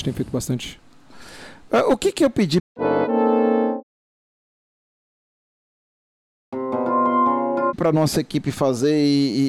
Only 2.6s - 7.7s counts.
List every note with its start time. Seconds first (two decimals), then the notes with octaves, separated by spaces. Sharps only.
2.78 G1 A#3 C#4 D#4 A4 B4
3.08 A#3 C4 C#4 D#4 A4
6.52 C3
6.72 B2
6.86 F4
7.05 C6
7.26 C#3
7.57 F4